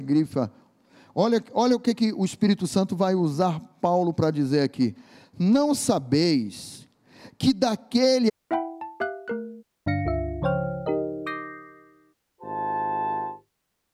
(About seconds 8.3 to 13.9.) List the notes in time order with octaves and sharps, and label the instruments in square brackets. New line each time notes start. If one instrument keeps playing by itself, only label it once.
[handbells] E4 E5 F#5 G5 B5
A5
G4 E5 F5 F#6
A3 A#4 F#6
[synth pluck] G2 D3 D4 F5 A#6 C#7
C#2 F4 E5
C#3 F3 C5 C#5 G5 F6
D#4 G4 A#4 D#5
D6 D#6 G6 A#6 C7
[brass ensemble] G#1 F4 G4 C5 A5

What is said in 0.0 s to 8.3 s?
grifa. Olha, olha o que, que o Espírito Santo vai usar Paulo para dizer aqui. Não sabeis que daquele